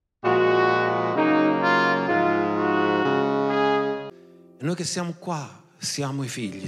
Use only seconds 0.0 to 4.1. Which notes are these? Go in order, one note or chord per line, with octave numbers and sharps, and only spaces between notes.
A#2 F3 G#3 F#4
C#3 F#3 A#3 D#4
F4
G#2 F3 G#3 F4
F#4
C#3 G#3
G#4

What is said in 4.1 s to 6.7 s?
E noi che siamo qua, siamo i figli,